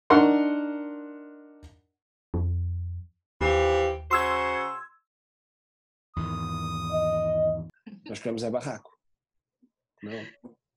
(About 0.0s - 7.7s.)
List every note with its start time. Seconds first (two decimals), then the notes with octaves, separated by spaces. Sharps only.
0.10 D4 D#4 A#4 F#5 C6 C#6
2.34 F2
3.41 D#2 E3 F3 G4
4.11 C#3 F#4 C5 C6 E6 G#6
6.16 E2 G#2 D#3 D#6
6.91 D#5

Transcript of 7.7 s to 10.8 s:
Nós queremos é barraco. Não.